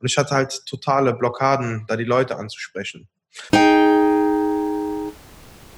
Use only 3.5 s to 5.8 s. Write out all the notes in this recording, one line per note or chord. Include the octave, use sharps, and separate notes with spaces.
D#4 G#4 G5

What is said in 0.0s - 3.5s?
Und ich hatte halt totale Blockaden, da die Leute anzusprechen.